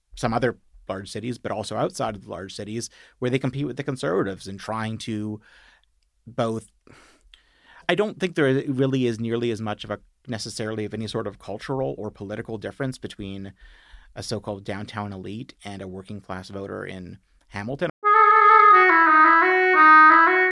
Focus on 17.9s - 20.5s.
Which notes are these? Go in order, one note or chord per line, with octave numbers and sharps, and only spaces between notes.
G#4
A4
G#4
A4
G#4
A4
G#4
F#4
E4
D#4
E4
F#4
D#4
E4
F#4